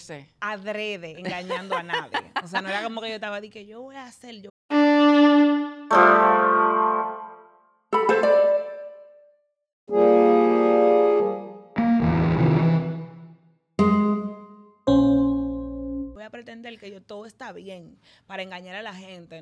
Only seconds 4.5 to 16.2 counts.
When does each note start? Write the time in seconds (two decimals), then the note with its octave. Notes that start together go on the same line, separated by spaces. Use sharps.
4.72 D4
5.91 F3 G3 A3
7.93 A4 B5
8.09 A4 C5
8.23 D5
9.90 F3 G3 A#3 G#4
11.78 A#3
12.00 D1 E2
12.39 C3 D#3 F3 C4
12.61 E3
13.79 G#3
14.87 A#1 C#4 C5